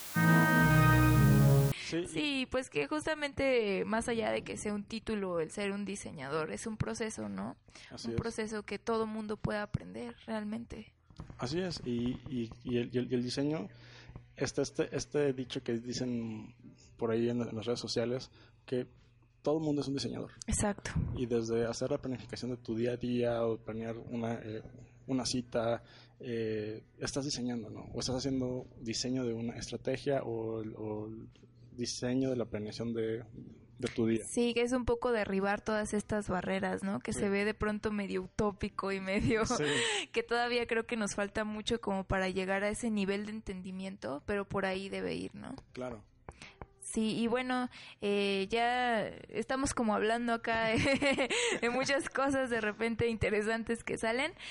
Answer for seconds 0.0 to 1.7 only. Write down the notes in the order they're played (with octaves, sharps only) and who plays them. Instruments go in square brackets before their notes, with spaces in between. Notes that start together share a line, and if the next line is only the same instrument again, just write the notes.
[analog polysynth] A2 E3 B3 [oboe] D#4
[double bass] B1 D#3 [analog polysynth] D#6
[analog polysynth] C#3 G#3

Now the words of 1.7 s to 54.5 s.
Sí, Sí, pues que justamente más allá de que sea un título el ser un diseñador, es un proceso, ¿no? Así un es. proceso que todo mundo puede aprender realmente. Así es, y, y, y el, y diseño, está este, este dicho que dicen por ahí en, en las redes sociales, que todo el mundo es un diseñador. Exacto. Y desde hacer la planificación de tu día a día o planear una, eh, una cita, eh, estás diseñando, ¿no? O estás haciendo diseño de una estrategia o, diseño de la planeación de, de tu día. Sí, que es un poco derribar todas estas barreras, ¿no? Que Sí. se ve de pronto medio utópico y medio... Sí. que todavía creo que nos falta mucho como para llegar a ese nivel de entendimiento, pero por ahí debe ir, ¿no? Claro. Sí, y bueno, eh, ya estamos como hablando acá de muchas cosas de repente interesantes que salen,